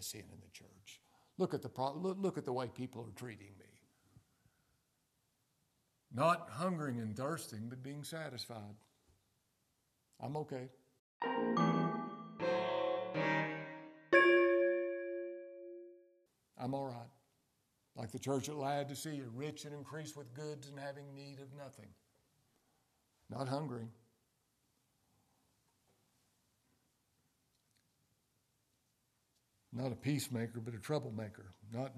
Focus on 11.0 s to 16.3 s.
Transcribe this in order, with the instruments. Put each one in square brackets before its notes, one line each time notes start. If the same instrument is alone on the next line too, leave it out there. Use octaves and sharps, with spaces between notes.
[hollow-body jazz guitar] C4 A#4 A#5
[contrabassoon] A#1
[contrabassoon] E2 [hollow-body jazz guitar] E3 A3 [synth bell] D6
[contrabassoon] G1
[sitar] A2 F#3 C5
D#3 G3 C#4
[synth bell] F4 C#5 G#6 D7